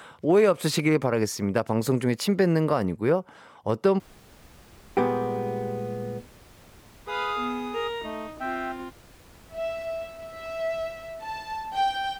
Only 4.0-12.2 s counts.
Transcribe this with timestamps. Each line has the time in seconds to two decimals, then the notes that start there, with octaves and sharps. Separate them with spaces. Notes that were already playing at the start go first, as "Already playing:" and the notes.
4.97 A#2 G3 G#3 B3 G4
7.07 G#4 B4 F5 D#6
7.39 B3
7.73 A#4 A#5
8.04 A3 D#4
8.40 C4 F4 E5 G5
9.55 E5
10.22 E5
11.23 A5
11.76 G5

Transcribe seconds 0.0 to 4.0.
오해 없으시길 바라겠습니다. 방송 중에 침 뱉는 거 아니고요. 어떤